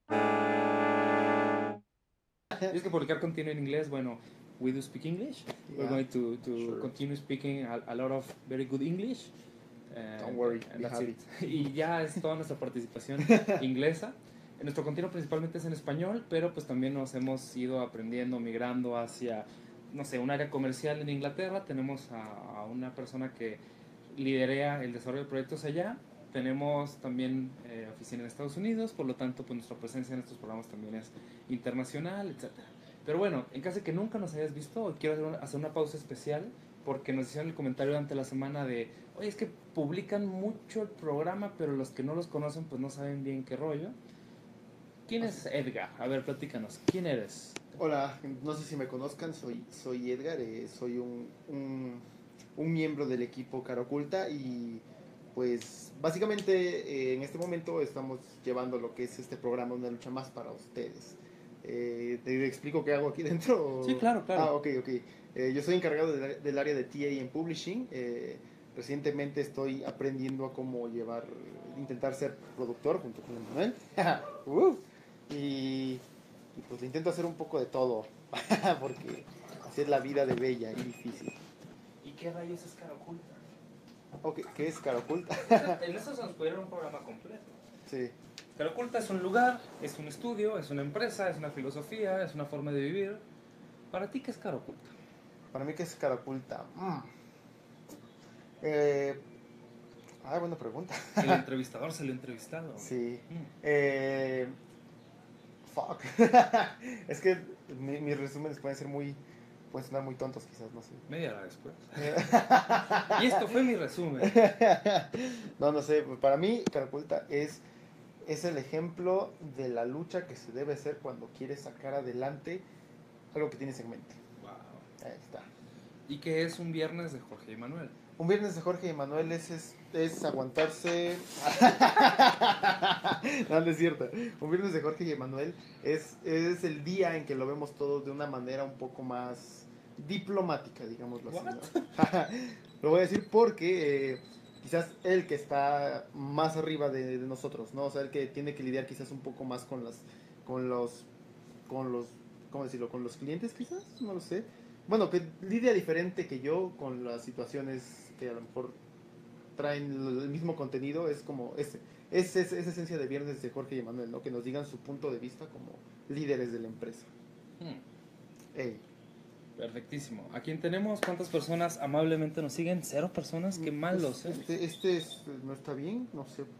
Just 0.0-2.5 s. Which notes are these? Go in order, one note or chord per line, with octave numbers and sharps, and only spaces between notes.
A2 G#3 D4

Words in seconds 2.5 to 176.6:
tienes que publicar contenido en inglés, bueno, we do speak English, we're Yeah. going to, to Sure. continue speaking a, a lot of very good English. and- Don't worry, and that's it. Y ya es toda nuestra participación inglesa. Nuestro contenido principalmente es en español, pero pues también nos hemos ido aprendiendo, migrando hacia, no sé, un área comercial en Inglaterra. Tenemos a, a una persona que liderea el desarrollo de proyectos allá. Tenemos también eh, oficina en Estados Unidos, por lo tanto, pues nuestra presencia en estos programas también es internacional, etcétera. Pero bueno, en caso de que nunca nos hayas visto, quiero hacer una, hacer una pausa especial porque nos hicieron el comentario durante la semana de, oye, es que publican mucho el programa, pero los que no los conocen pues no saben bien qué rollo. ¿Quién es Edgar? A ver, platícanos. ¿Quién eres? Hola, no sé si me conozcan, soy, soy Edgar, eh, soy un, un, un miembro del equipo Cara Oculta y pues básicamente eh, en este momento estamos llevando lo que es este programa Una Lucha Más para ustedes. Eh, ¿Te explico qué hago aquí dentro? o- Sí, claro, claro. Ah, ok, ok. Eh, yo soy encargado del, del área de TA en Publishing. Eh, recientemente estoy aprendiendo a cómo llevar, intentar ser productor junto con Manuel. Uh, y, y pues intento hacer un poco de todo, porque así es la vida de bella y difícil. ¿Y qué rayos es cara oculta? Ok, ¿qué es cara oculta? en eso se nos pudiera un programa completo. Sí. Cara oculta es un lugar, es un estudio, es una empresa, es una filosofía, es una forma de vivir. ¿Para ti qué es cara oculta? Para mí, ¿qué es cara oculta? Mm. Eh, ah, buena pregunta. El entrevistador se lo entrevistado. Sí. Mm. Eh, fuck. es que mi- mis resúmenes pueden ser muy. pueden sonar muy tontos, quizás, no sé. Media hora después. y esto fue mi resumen. no, no sé. Para mí, cara oculta es, es el ejemplo de la lucha que se debe hacer cuando quieres sacar adelante algo que tienes en mente. Wow. Ahí está. ¿Y qué es un viernes de Jorge y Manuel? Un viernes de Jorge y Manuel es, es, es aguantarse. no, no es cierto. Un viernes de Jorge y Manuel es, es el día en que lo vemos todos de una manera un poco más diplomática, digámoslo así. ¿no? lo voy a decir porque eh, quizás el que está más arriba de, de nosotros, ¿no? O sea, el que tiene que lidiar quizás un poco más con las, con los, con los, ¿cómo decirlo? Con los clientes quizás, no lo sé. Bueno, que lidia diferente que yo con las situaciones que a lo mejor traen el mismo contenido, es como ese, es, es, esa esencia de viernes de Jorge y Emanuel, ¿no? Que nos digan su punto de vista como líderes de la empresa. Hmm, Ey. Perfectísimo. ¿A quién tenemos? ¿Cuántas personas amablemente nos siguen? Cero personas. Qué malos. ¿eh? Este, este es- no está bien, no sé